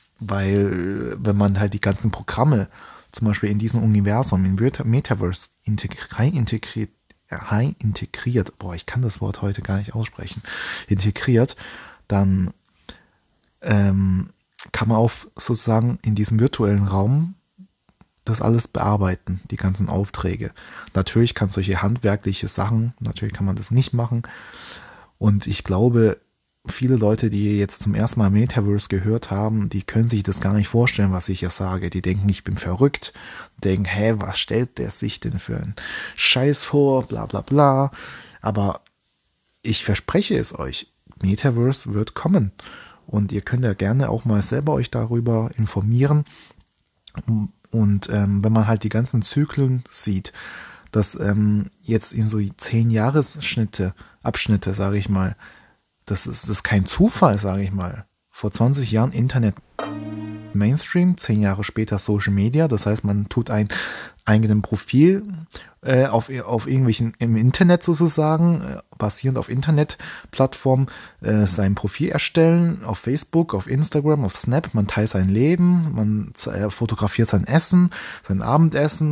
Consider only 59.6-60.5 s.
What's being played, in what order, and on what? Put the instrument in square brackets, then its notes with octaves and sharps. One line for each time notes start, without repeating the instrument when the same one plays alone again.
[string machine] A2 D#4 [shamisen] D4 D#5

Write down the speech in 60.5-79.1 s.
Mainstream, zehn Jahre später Social Media. Das heißt, man tut ein eigenes Profil äh, auf, auf irgendwelchen im Internet sozusagen, äh, basierend auf Internetplattformen, äh, sein Profil erstellen, auf Facebook, auf Instagram, auf Snap. Man teilt sein Leben, man äh, fotografiert sein Essen, sein Abendessen,